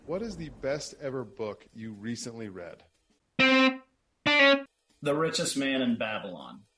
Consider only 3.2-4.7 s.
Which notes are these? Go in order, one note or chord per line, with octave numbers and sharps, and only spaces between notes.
C4
D4
C#4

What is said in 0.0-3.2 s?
What is the best ever book you recently read?